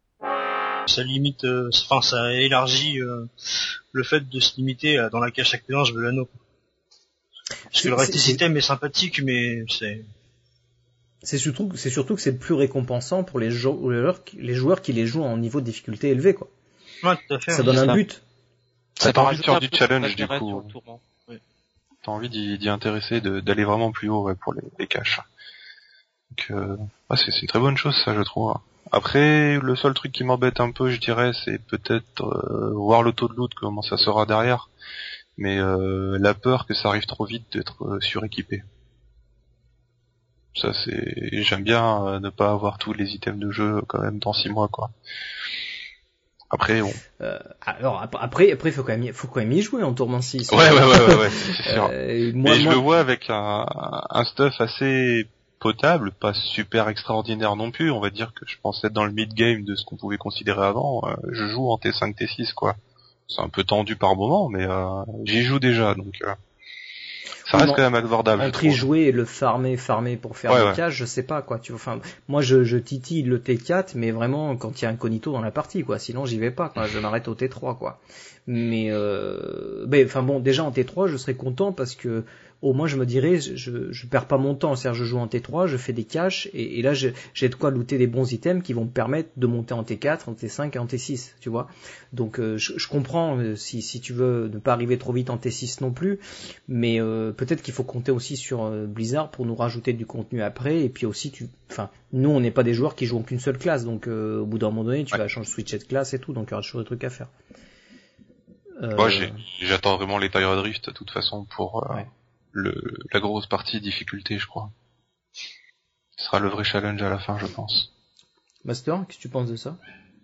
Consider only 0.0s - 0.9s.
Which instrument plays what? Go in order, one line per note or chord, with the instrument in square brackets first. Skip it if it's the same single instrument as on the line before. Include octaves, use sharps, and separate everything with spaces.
[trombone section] F#2 C#3 G#3 C4 F#4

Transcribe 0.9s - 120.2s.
Ça limite, euh, enfin ça élargit euh, le fait de se limiter à dans la cache actuellement je veux l'anneau. Parce que le reste du système est sympathique, mais c'est C'est surtout, c'est surtout que c'est plus récompensant pour les joueurs, qui- les joueurs qui les jouent en niveau de difficulté élevé, quoi. ouais, tout à fait. Ça ouais. donne un ça. but. Ça peut t'a envie de faire du challenge, du coup. T'as envie d'y d'y intéresser, de- d'aller vraiment plus haut ouais, pour les, les caches. Donc, euh, c'est c'est une très bonne chose, ça, je trouve. Après, le seul truc qui m'embête un peu, je dirais, c'est peut-être euh, voir le taux de loot, comment ça sera derrière. Mais euh, la peur que ça arrive trop vite d'être euh, suréquipé. Ça, c'est... J'aime bien euh, ne pas avoir tous les items de jeu quand même dans six mois, quoi. Après, bon. Euh, alors ap- après, après, faut quand même, y- faut quand même y jouer en tourment 6. Ouais, ouais, ouais, ouais, ouais, c'est sûr. Euh, moi, Mais je moi- le vois avec un, un stuff assez potable, pas super extraordinaire non plus. On va dire que je pense être dans le mid-game de ce qu'on pouvait considérer avant. Euh, je joue en T5, T6, quoi. C'est un peu tendu par moment, mais euh, j'y joue déjà, donc euh, ça reste mais quand même abordable. entre y jouer et le farmer, farmer pour faire Ouais, des ouais. caches, je sais pas quoi. Tu vois, enfin, moi je, je titille le T4, mais vraiment quand il y a incognito dans la partie, quoi. Sinon j'y vais pas, quoi. Je m'arrête au T3, quoi. Mais, euh, ben, enfin bon, déjà en T3, je serais content parce que au moins je me dirais, je, je perds pas mon temps. C'est-à-dire, je joue en T3, je fais des caches et, et là j'ai j'ai de quoi looter des bons items qui vont me permettre de monter en T4, en T5 et en T6, tu vois. Donc euh, je, je comprends euh, si, si tu veux ne pas arriver trop vite en T6 non plus, mais euh, peut-être qu'il faut compter aussi sur euh, Blizzard pour nous rajouter du contenu après et puis aussi tu enfin nous on n'est pas des joueurs qui jouent qu'une seule classe donc euh, au bout d'un moment donné tu Ouais. vas changer switcher de classe et tout donc il y aura toujours des trucs à faire. Euh, Moi, j'ai- j'attends vraiment les Tire Drift de toute façon pour euh, Ouais. Le, la grosse partie difficulté, je crois. Ce sera le vrai challenge à la fin, je pense. Master, qu'est-ce que tu penses de ça?